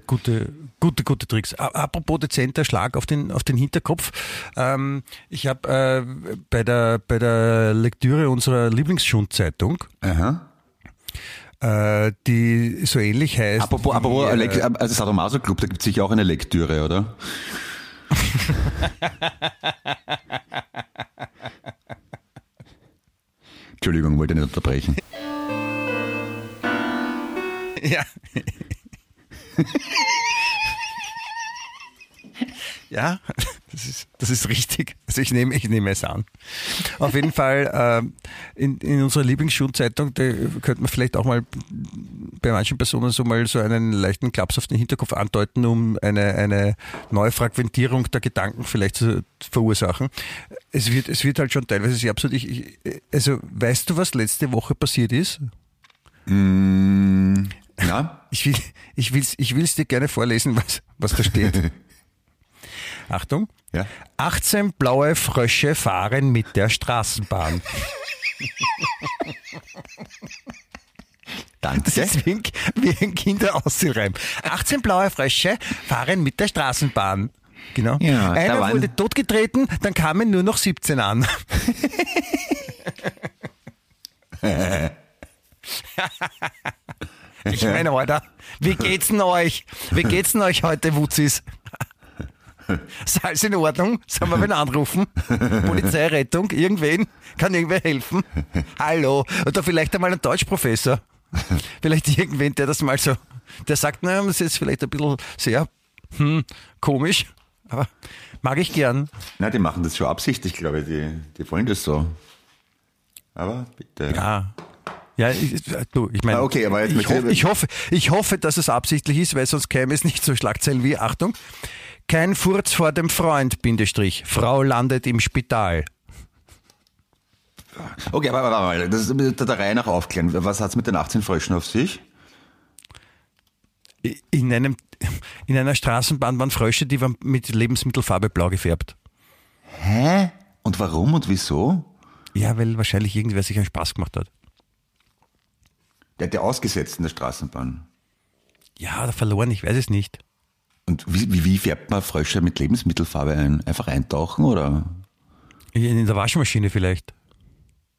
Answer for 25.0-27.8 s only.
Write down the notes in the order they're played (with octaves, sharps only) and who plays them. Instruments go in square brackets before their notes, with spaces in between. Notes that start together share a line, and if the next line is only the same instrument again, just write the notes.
[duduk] D4 [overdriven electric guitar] C#5 E5
[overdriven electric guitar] A2 [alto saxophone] C5
[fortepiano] A#3 B4
[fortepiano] G2 A#2 F#6 [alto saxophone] B3 [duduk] D4 [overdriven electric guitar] E4
[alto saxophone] F#4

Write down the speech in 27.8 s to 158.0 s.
Ja. ja, das ist, das ist richtig. Also ich nehme, ich nehme es an. Auf jeden Fall ähm, in, in unserer Lieblingsschulzeitung, da könnte man vielleicht auch mal bei manchen Personen so mal so einen leichten Klaps auf den Hinterkopf andeuten, um eine, eine neue Fragmentierung der Gedanken vielleicht zu verursachen. Es wird, es wird halt schon teilweise sehr absurd. Ich, ich, also weißt du, was letzte Woche passiert ist? Mm, ja, Ich will ich will's, ich will's dir gerne vorlesen, was, was da steht. Achtung. ja. 18 blaue Frösche fahren mit der Straßenbahn. Das Danke. ist wie ein, wie ein Kinderausziehreim. 18 blaue Frösche fahren mit der Straßenbahn. Genau. Ja, Einer wurde totgetreten, dann kamen nur noch 17 an. ich meine, Alter, wie geht's denn euch? Wie geht's denn euch heute, Wutzis? ist alles in Ordnung? Sollen wir wen anrufen? Polizei, Rettung, irgendwen? Kann irgendwer helfen? Hallo. Oder vielleicht einmal ein Deutschprofessor. Vielleicht irgendwen, der das mal so, der sagt, naja, das ist vielleicht ein bisschen sehr hm, komisch, aber mag ich gern. Na, die machen das schon absichtlich, glaube ich. Die, die wollen das so. Aber bitte. Ja. Ja, ich, du, ich meine, Ah, okay, aber jetzt ich, möchte ich- hoffe, ich, hoffe, dass es absichtlich ist, weil sonst käme es nicht so Schlagzeilen wie, Achtung, kein Furz vor dem Freund, Bindestrich, Frau landet im Spital. Okay, aber warte mal, das ist mit der Reihe nach aufklären. Was hat's mit den 18 Fröschen auf sich? In, einem, in einer Straßenbahn waren Frösche, die waren mit Lebensmittelfarbe blau gefärbt. Hä? Und warum und wieso? Ja, weil wahrscheinlich irgendwer sich einen Spaß gemacht hat. Der hat ja ausgesetzt in der Straßenbahn. Ja, oder verloren, ich weiß es nicht. Und wie, wie, wie färbt man Frösche mit Lebensmittelfarbe ein? Einfach eintauchen oder? In, in der Waschmaschine vielleicht.